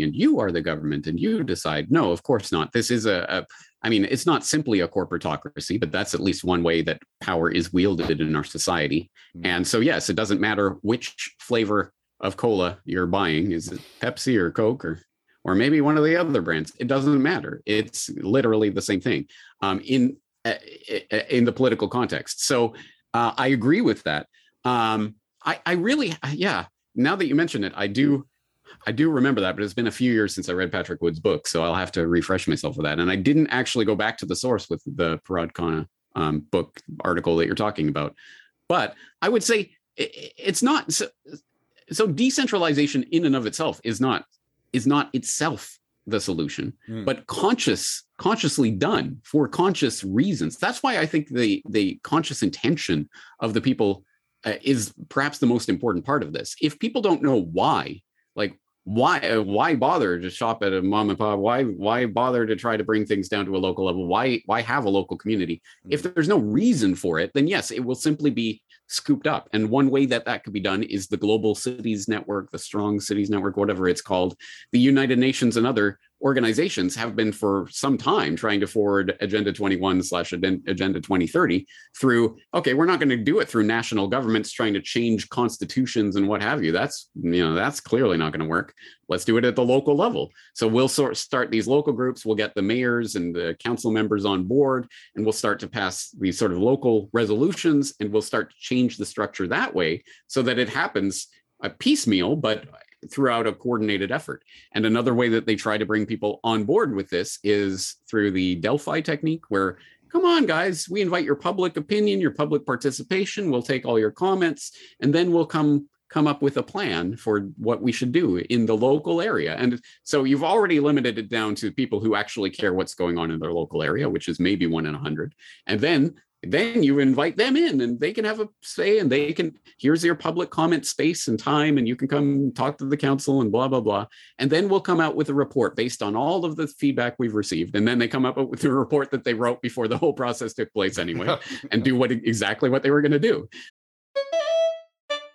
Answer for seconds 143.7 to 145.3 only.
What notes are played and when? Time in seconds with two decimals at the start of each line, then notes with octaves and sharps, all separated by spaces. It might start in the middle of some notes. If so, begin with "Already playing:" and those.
144.16 C#5
144.32 E5
144.40 D5
144.47 E5
145.10 D5